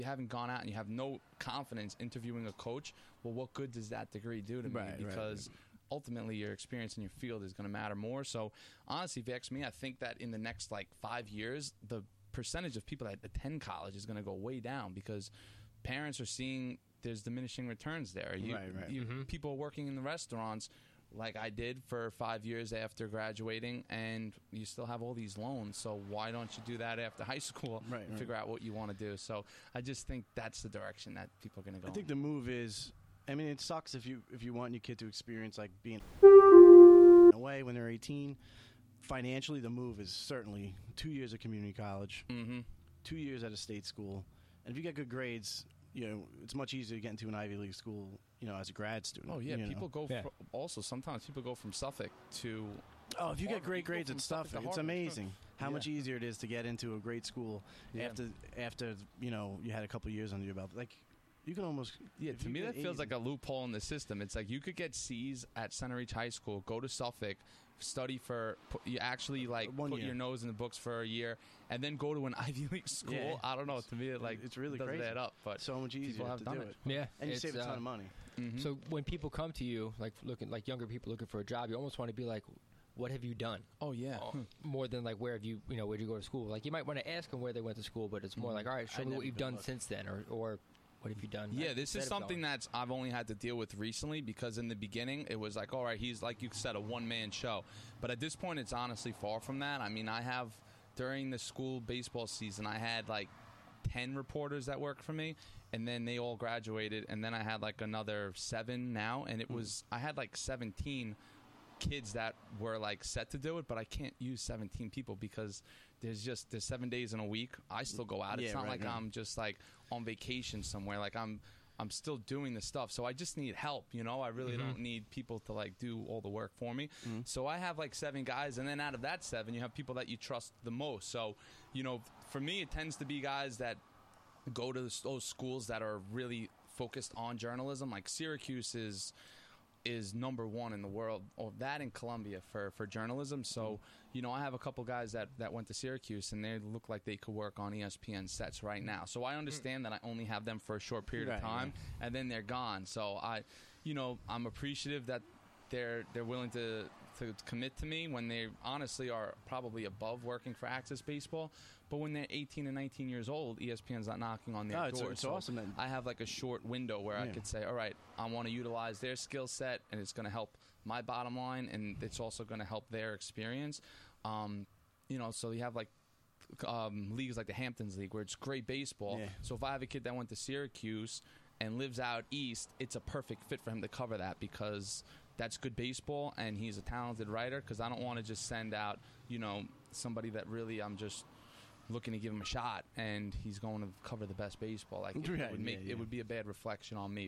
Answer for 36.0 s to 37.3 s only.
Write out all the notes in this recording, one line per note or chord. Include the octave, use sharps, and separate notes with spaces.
G4
F4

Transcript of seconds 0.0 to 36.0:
you haven't gone out and you have no confidence interviewing a coach, well, what good does that degree do to me? Right, right, because ultimately your experience in your field is going to matter more. So honestly, if you ask me, I think that in the next like five years, the percentage of people that attend college is going to go way down because parents are seeing there's diminishing returns there. You, Right, right. you- mm-hmm. People working in the restaurants. Like I did for five years after graduating, and you still have all these loans. So why don't you do that after high school Right, and right. figure out what you want to do? So I just think that's the direction that people are going to go. I think the move is. I mean, it sucks if you if you want your kid to experience like being